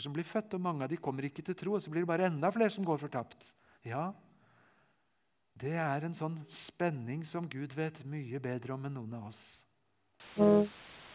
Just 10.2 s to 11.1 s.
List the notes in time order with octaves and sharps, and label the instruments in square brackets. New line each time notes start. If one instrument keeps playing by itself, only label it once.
[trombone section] G#2 E3 G#3